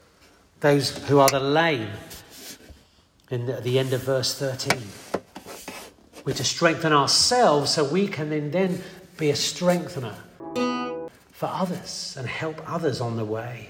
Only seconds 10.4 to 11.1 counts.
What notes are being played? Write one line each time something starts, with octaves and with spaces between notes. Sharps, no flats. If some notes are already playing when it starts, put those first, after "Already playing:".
Already playing: D#2 C#3 E3
B3